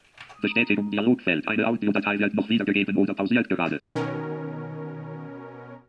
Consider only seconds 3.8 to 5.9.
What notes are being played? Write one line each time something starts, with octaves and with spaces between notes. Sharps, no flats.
B2 D#3 C#4 A#4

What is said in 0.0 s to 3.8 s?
Bestätigung Dialogfeld. Eine Audiodatei wird noch wiedergegeben oder pausiert gerade.